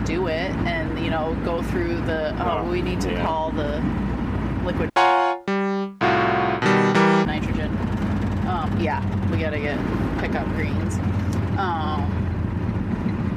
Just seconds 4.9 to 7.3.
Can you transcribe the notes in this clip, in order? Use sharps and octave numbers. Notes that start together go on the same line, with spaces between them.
F4 C#5 F#5 G#5 A#5 C6
G3
C2 A2 F4 F#4
B2 D#3 G3
E3 G3 A#4